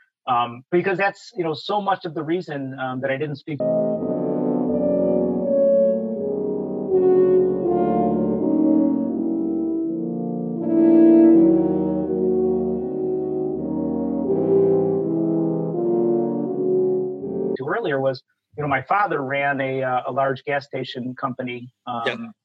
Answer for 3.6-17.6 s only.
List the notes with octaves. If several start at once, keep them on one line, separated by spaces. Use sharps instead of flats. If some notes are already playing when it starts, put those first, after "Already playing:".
Already playing: C3 E3 A3 D#5
F2 D3 F#3 B3
E2 B2 F#3 A#3 C#4 D5
A#2 F#3 A3 C#5
F#2 D#3 G3 B3 D#4 G#4
D2 C#3 F#3 A#3 F#4
D#2 D3 F#3 A3 F4
A2 F#3 A#3 C#4 D#4
D2 D3 G3 A#3 C#4 E4
D3 F3 A#3
A2 F3 A#3 D4 E4
D#2 D#3 F#3
D#2 D#3 F#3 A#3 F#4
D2 D3 G3 C4 D#4
D#2 D#3 F#3 A#3 C#4
G#2 E3 G3 C4 G4
C3 E3 G#3 E4
D3 F#3 A#3 D4 F4
C#3 E3 G#3 F#4
F2 C3 D#3 F#3 A3 G4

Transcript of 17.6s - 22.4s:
to earlier was you know my father ran a uh, a large gas station company, um, yeah.